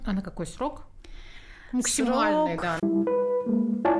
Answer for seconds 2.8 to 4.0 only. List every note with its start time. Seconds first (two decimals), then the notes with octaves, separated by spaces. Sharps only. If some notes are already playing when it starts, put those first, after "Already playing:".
2.83 G3 E4
3.07 B4
3.46 G#3 A#3
3.85 E4 F4 C#5 D5 G#5 A5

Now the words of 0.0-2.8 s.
А на какой срок? Максимальный, Срок, да.